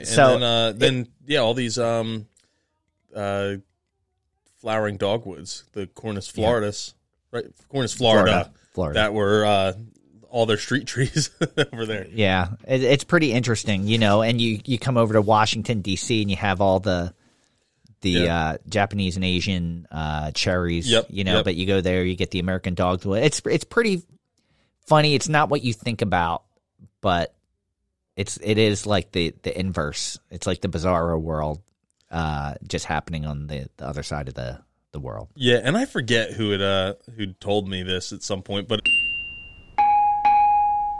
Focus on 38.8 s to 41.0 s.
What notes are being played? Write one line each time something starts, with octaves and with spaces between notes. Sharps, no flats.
F7
G#5
G#5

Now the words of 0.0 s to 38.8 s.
And So, then, uh, then yeah, all these um, uh, flowering dogwoods, the Cornus floridus, right? Cornus Florida, Florida, Florida. that were uh, all their street trees over there. Yeah, it, it's pretty interesting, you know. And you you come over to Washington D.C. and you have all the the Yeah. uh, Japanese and Asian uh, cherries, Yep, you know. yep. But you go there, you get the American dogwood. It's it's pretty funny. It's not what you think about, but it's it is like the the inverse. It's like the bizarro world, uh, just happening on the, the other side of the the world. Yeah, and I forget who it uh who told me this at some point, but